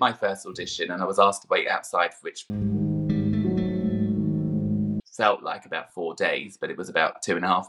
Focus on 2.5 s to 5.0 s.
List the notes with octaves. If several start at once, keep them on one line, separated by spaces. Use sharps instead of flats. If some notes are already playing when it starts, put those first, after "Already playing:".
Already playing: G#2
G3
D#3
G#2 G3
A3
F#3
A3
G#2
D#3
G#2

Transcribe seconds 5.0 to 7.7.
felt like about four days, but it was about two and a half